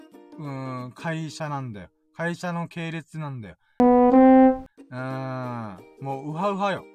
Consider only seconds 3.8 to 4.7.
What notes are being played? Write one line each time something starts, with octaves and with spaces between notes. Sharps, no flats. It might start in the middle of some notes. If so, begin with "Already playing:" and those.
Already playing: B3
C4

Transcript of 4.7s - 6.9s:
うーん、もう、ウハウハよ。